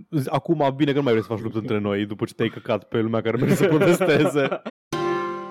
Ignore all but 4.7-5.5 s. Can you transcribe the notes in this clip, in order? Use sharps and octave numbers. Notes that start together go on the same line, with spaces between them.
G3 F4 C5 G5